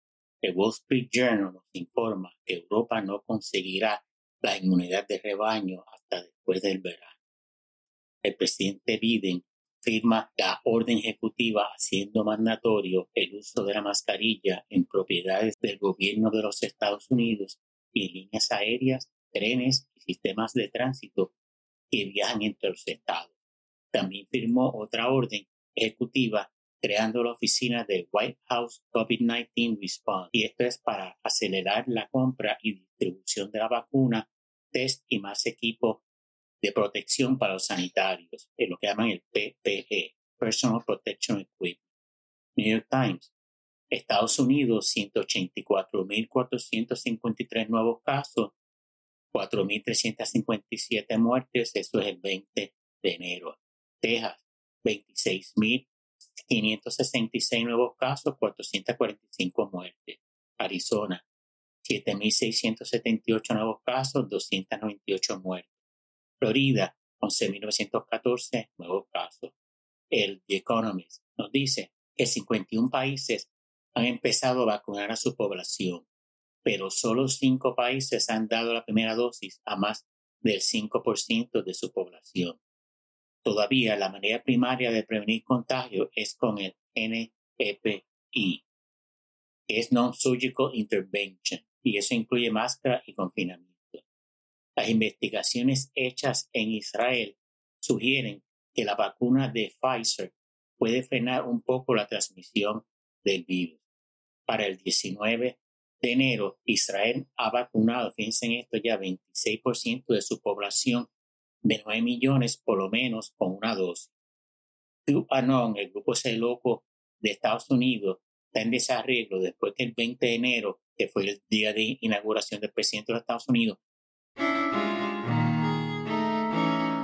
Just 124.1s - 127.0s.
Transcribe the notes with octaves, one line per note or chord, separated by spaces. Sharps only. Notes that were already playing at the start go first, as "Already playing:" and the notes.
C#4 D4 E4
G3 G#3 F4
A#2 D#3
G#4
A3 D#4
E3 C#4 D#4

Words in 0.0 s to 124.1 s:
El Wall Street Journal nos informa que Europa no conseguirá la inmunidad de rebaño hasta después del verano. El presidente Biden firma la orden ejecutiva haciendo mandatorio el uso de la mascarilla en propiedades del gobierno de los Estados Unidos y líneas aéreas, trenes y sistemas de tránsito que viajan entre los estados. También firmó otra orden ejecutiva creando la oficina de White House COVID-19 Response y esto es para acelerar la compra y distribución de la vacuna, test y más equipo de protección para los sanitarios, es lo que llaman el PPE, Personal Protection Equipment. New York Times. Estados Unidos, 184.453 nuevos casos, 4.357 muertes, eso es el 20 de enero. Texas, 26.566 nuevos casos, 445 muertes. Arizona, 7.678 nuevos casos, 298 muertes. Florida, 11.914 nuevos casos. El The Economist nos dice que 51 países han empezado a vacunar a su población pero solo cinco países han dado la primera dosis a más del 5% de su población. Todavía la manera primaria de prevenir contagio es con el NEPI, que es Non-Surgical Intervention, y eso incluye máscara y confinamiento. Las investigaciones hechas en Israel sugieren que la vacuna de Pfizer puede frenar un poco la transmisión del virus. Para el 19 de enero, Israel ha vacunado, fíjense en esto, ya 26% de su población de 9 millones por lo menos con una dosis. QAnon, el grupo ese loco de Estados Unidos, está en desarreglo después que el 20 de enero, que fue el día de inauguración del presidente de Estados Unidos,